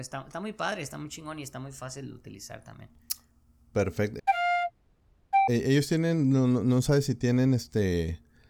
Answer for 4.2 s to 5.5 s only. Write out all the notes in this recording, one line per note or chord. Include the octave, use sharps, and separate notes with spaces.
G5
F5
G5